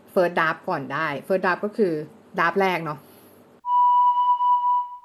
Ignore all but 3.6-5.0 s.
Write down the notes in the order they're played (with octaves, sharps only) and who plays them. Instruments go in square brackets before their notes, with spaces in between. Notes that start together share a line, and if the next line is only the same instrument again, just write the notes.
[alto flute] B5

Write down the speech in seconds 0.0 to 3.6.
first draft ก่อนได้ first draft ก็คือ draft แรกเนาะ